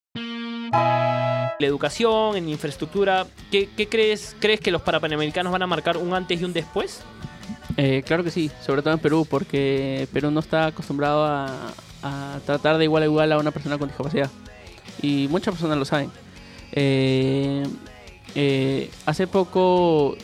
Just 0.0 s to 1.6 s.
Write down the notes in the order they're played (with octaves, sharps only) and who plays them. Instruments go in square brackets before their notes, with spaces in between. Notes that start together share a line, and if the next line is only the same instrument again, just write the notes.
[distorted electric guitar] A#3
[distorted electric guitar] B2 [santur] E4 D#5 [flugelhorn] E5 [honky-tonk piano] G#5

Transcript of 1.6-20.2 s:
la educación, en infraestructura. ¿Qué, qué crees? ¿Crees que los parapanamericanos van a marcar un antes y un después? Claro que sí, sobre todo en Perú, porque Perú no está acostumbrado a tratar de igual a igual a una persona con discapacidad. Y muchas personas lo saben. Eh, eh, hace poco